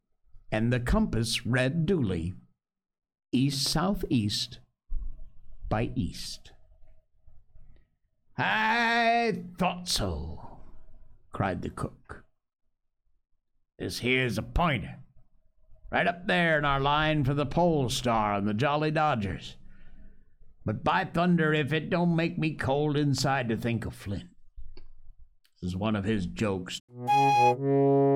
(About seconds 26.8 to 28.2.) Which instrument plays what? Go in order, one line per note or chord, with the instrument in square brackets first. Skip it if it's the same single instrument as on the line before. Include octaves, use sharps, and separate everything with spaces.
[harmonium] B2
[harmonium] C#3 [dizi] G#5
[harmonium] B2
C#3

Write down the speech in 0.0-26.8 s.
and the compass read duly east southeast by east. I thought so, cried the cook. This here's a pointer. Right up there in our line for the Pole Star and the Jolly Dodgers. But by thunder, if it don't make me cold inside to think of Flint. This is one of his jokes,